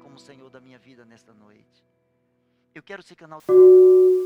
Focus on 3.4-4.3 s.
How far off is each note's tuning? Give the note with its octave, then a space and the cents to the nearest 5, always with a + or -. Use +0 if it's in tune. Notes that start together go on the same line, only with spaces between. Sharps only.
F#4 -5 D5 +0 D6 +0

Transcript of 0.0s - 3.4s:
como Senhor da minha vida nesta noite. Eu quero ser canal